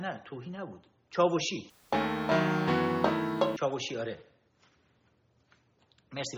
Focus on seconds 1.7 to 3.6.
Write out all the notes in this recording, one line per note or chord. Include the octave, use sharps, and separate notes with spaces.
D#2 D#3 A3 C#4
D#2 D#3 F#3 E4
F#2 E3 B3 F#4
D#3 A3 D#4 E4
C#5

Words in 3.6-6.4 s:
چاوشی آره. مرسی